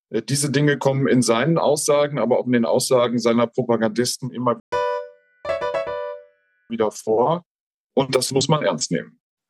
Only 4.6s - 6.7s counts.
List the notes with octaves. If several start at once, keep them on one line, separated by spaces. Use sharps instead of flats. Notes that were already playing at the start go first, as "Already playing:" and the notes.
B4 D5
D5
C#5 E5
B4 D5
C#5 E5
B4 D5